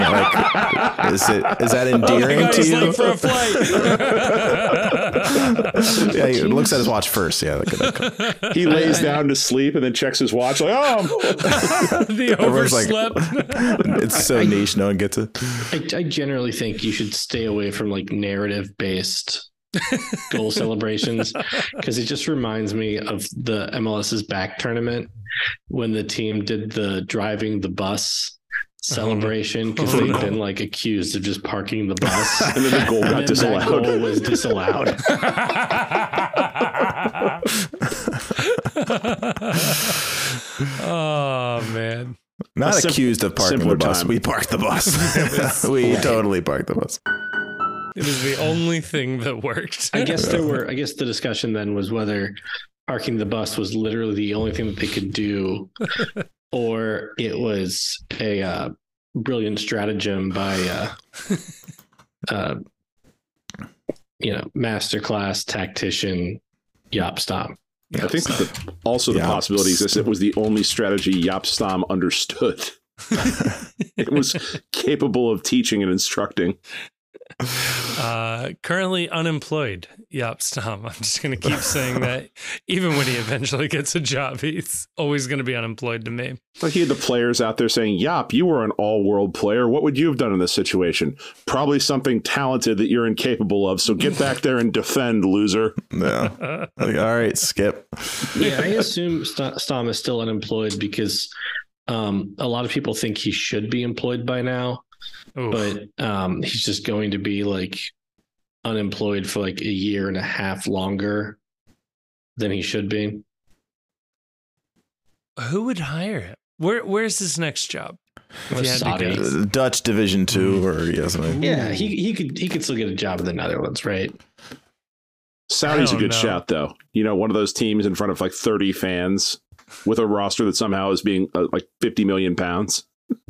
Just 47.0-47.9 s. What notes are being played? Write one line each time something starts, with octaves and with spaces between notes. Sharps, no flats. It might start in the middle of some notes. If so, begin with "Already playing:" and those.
F#6
F#6
E6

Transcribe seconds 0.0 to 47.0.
Like, is it is that endearing oh to you? for a flight. yeah, he looks at his watch first. Yeah, he lays down to sleep and then checks his watch. Like, oh, the overslept. Like, it's so niche, no one gets it. I, I generally think you should stay away from like narrative based goal celebrations because it just reminds me of the MLS's back tournament when the team did the driving the bus uh-huh. celebration because oh, uh-huh. they've no. been like accused of just parking the bus and then the goal got disallowed. That goal was disallowed. oh man. Not sim- accused of parking the bus. Time. We parked the bus. we totally parked the bus.